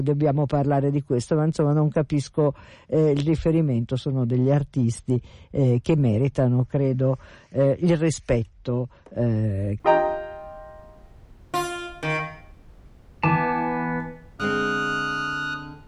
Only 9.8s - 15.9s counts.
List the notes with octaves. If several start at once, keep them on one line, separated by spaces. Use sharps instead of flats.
F4 G4 D#5 G5 A#5
F4
D#3
E3 B3 G#5 A5 D6
D3 G#3 C4 D#6 F6 F#6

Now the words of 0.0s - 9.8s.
dobbiamo parlare di questo ma insomma non capisco eh, il riferimento sono degli artisti eh, che meritano credo eh, il rispetto eh,